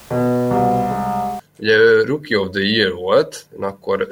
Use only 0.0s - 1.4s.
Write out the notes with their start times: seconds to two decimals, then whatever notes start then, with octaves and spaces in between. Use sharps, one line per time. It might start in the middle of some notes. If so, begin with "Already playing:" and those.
0.11 B2
0.51 C2
0.90 G#3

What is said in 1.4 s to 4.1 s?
ugye ő Rookie of the Year volt, én akkor